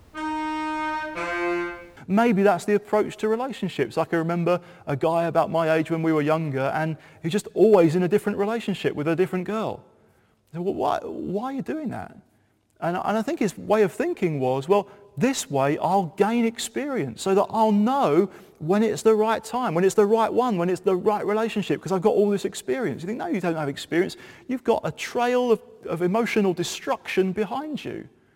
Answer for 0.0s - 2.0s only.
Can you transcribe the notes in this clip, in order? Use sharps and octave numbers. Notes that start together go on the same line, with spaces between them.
D#4
F3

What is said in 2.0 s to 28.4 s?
Maybe that's the approach to relationships. I can remember a guy about my age when we were younger and he's just always in a different relationship with a different girl. Well, why, why are you doing that? And, and I think his way of thinking was, well, this way I'll gain experience so that I'll know when it's the right time, when it's the right one, when it's the right relationship, because I've got all this experience. You think, no, you don't have experience. You've got a trail of, of emotional destruction behind you.